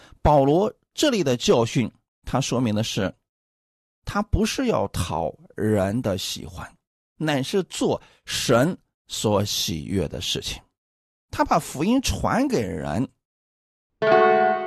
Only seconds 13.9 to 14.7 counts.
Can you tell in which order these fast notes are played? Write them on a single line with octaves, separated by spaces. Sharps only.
A3 G#3 F#4